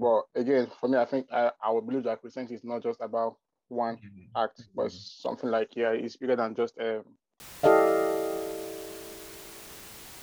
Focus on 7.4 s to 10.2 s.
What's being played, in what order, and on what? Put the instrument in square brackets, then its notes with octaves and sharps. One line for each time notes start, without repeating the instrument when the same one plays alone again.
[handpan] E4 G4 A4 D5 D#5 F5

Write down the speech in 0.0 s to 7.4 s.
But again, for me, I think I, I would believe that Christianity is not just about one mm. act, but mm. something like, yeah, it's bigger than just um,